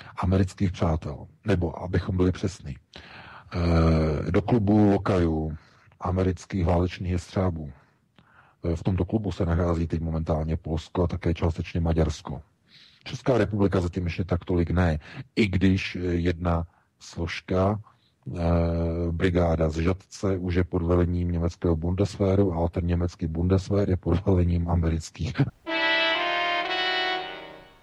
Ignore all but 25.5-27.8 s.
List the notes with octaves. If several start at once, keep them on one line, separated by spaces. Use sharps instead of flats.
F#2 D#3 G3 D4 E4
D#4 F4
E4 F#4